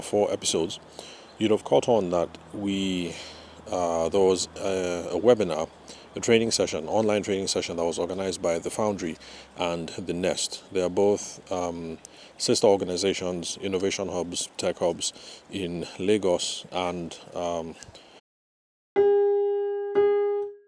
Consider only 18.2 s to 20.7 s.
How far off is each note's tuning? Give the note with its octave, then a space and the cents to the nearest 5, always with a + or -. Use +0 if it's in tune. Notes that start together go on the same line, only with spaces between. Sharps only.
G#4 -45
G#4 -30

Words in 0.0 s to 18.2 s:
four episodes, you'd have caught on that we uh, there was a, a, webinar, a training session, online training session that was organized by the Foundry and the Nest. They are both um, sister organizations, innovation hubs, tech hubs in Lagos, and um,